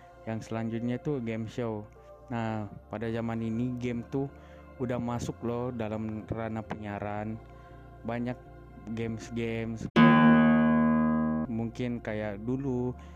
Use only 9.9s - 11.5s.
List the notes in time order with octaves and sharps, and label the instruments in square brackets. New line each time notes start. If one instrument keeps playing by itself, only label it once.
[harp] D#2